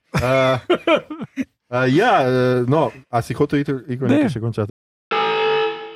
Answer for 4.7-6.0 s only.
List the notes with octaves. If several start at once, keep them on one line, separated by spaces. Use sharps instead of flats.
A4 G#5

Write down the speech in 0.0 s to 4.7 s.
Uh, uh, ja, uh, no, a si hotel iti, Igor, Ne. nekaj še končati?